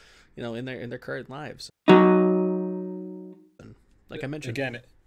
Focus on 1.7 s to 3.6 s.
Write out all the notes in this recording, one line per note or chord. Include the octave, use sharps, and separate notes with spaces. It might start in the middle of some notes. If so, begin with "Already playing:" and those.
F#3 D#4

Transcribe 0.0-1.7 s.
you know, in their in their current lives.